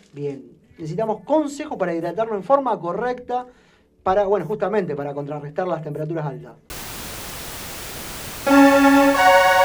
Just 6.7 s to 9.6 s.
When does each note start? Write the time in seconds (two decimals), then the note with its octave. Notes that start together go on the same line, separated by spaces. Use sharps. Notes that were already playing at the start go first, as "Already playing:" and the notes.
8.46 C#4 A5
9.14 C#5 F#5 A#5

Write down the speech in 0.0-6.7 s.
Bien, necesitamos consejos para hidratarnos en forma correcta, para, bueno, justamente para contrarrestar las temperaturas altas.